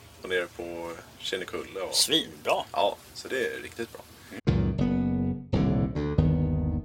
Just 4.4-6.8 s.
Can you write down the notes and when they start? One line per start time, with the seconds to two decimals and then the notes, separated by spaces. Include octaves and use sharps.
4.47 C#2 F#2 A#2 D#3
4.78 F#1 B3
5.52 D#1 C2 A2 D3
5.95 D2 D3
6.18 G1 D#2 D#3 B3